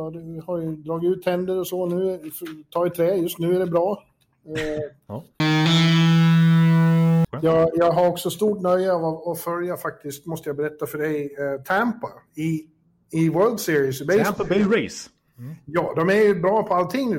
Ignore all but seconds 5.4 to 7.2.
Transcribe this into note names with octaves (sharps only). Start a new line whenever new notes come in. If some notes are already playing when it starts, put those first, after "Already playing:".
Already playing: D#3
E3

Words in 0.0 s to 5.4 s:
Okay. Jag har ju dragit ut tänder och så nu. Ta i trä, just nu är det bra. Ja,